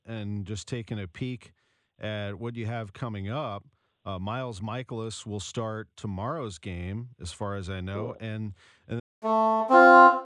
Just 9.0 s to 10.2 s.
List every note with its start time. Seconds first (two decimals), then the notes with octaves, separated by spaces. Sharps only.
9.23 A3
9.69 C4 F4